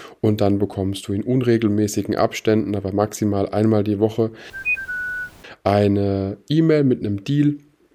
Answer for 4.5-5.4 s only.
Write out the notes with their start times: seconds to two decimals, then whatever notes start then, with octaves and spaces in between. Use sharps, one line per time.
4.53 G6
4.64 D#7
4.76 G6
4.87 F#6